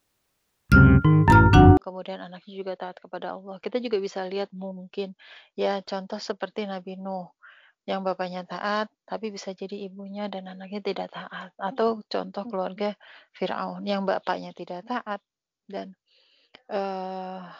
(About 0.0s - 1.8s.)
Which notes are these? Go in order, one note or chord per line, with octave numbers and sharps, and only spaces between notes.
C#2 F#2 C3 F6
G#2 D#3
A1 F#2 E3 A#5 F6
G1 F2 D4 F#4 F#5